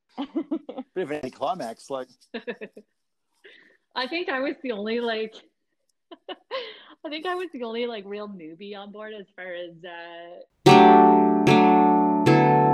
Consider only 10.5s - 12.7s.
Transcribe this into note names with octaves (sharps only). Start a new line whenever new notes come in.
F#3 A3 D4 G4
F#3 A3 D4
D3 F#3 B3 E4 A4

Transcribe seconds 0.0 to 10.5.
Bit of an climax, like. I think I was the only like. I think I was the only like real newbie on board as far as uh,